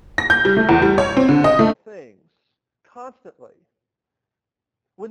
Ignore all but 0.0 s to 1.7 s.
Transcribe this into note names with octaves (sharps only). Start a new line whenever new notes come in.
A#6
G6
G3
A3
E2
G3
C#5
C4
D3
D#5
A3